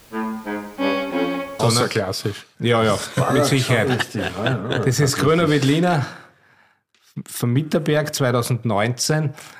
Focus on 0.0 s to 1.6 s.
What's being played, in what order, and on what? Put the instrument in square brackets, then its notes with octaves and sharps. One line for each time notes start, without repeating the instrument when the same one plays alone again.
[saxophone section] A2
G#2
[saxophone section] G2 [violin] C#4
[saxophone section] F2 [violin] C#4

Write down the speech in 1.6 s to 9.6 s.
außer Ne? klassisch. Ja, ja, mit Sicherheit. Das ist Grüner Veltliner vom Mitterberg 2019.